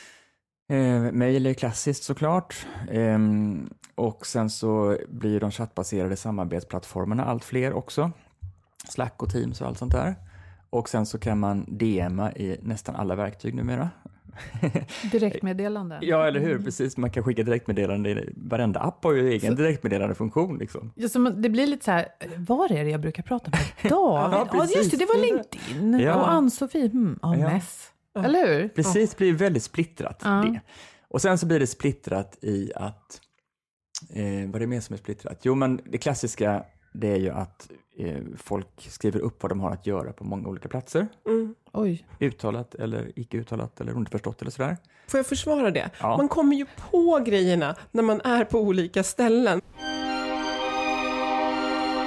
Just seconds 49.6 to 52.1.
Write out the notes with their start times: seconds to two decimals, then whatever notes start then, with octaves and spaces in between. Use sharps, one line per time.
49.78 C4 D#4 G4 G6
50.07 F6
50.36 G6
50.64 D#6
51.49 F6